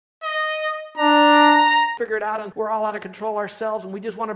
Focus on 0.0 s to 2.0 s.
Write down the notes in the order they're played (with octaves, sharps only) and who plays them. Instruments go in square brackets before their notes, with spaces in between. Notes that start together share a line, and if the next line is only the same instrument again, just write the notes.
[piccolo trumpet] D#5
[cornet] D4 [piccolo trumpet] A#5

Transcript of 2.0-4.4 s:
figure it out and we're all out of control ourselves and we just want to